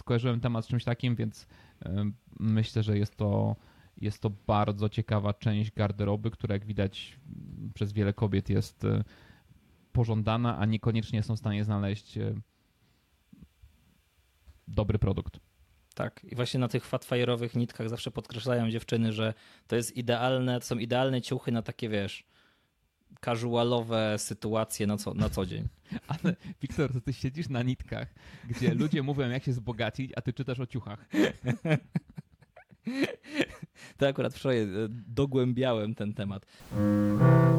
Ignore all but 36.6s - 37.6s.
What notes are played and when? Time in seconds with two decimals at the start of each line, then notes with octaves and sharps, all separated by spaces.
36.73 G#2
37.19 C3 E3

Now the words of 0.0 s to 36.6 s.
skojarzyłem temat z czymś takim, więc myślę, że jest to jest to bardzo ciekawa część garderoby, która jak widać przez wiele kobiet jest e, pożądana, a niekoniecznie są w stanie znaleźć e, dobry produkt. Tak, i właśnie na tych fatfire'owych nitkach zawsze podkreślają dziewczyny, że to jest idealne, to są idealne ciuchy na takie, wiesz, casualowe sytuacje na co, na co dzień. Ale Wiktor, to ty siedzisz na nitkach, gdzie ludzie mówią jak się wzbogacić, a ty czytasz o ciuchach. To akurat wczoraj e, dogłębiałem ten temat.